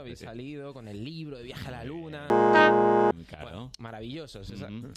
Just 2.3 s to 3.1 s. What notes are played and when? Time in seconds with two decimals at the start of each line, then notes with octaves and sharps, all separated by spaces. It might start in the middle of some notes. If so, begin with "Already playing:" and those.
Already playing: A#2 G#3
2.53 D#4